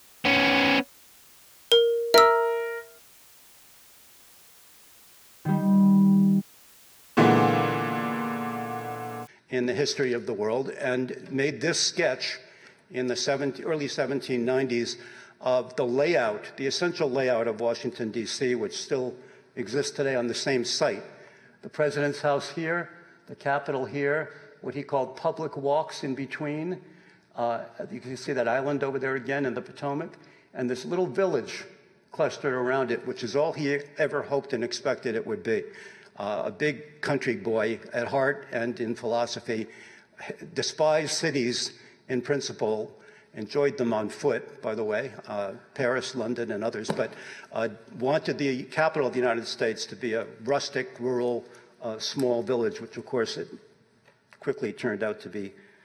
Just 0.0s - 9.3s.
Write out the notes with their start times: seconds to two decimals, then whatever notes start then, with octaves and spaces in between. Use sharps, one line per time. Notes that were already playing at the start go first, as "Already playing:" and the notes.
0.25 B3 C#4
1.72 A#4
2.14 A#4 E5 E6
5.45 D#3 G3
7.17 A#2 D3 E3 G#3 A#3 B3